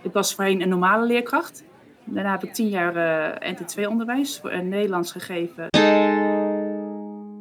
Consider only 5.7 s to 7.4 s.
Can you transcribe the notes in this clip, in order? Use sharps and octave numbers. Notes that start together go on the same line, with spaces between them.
G#3 D#4 A4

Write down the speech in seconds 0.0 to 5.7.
Ik was voorheen een normale leerkracht. Daarna heb ik tien jaar uh, NT2-onderwijs voor Nederlands gegeven.